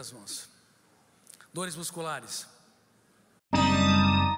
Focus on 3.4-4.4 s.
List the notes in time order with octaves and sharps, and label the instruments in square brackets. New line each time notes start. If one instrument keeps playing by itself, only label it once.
[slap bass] F#1 C4 [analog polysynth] G3 A5 D#6 [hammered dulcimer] D#4